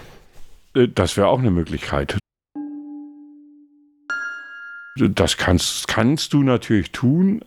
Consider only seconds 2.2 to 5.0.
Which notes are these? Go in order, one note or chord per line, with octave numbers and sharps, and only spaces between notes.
D4
F6 G#6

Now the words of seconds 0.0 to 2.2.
Äh, das wäre auch eine Möglichkeit.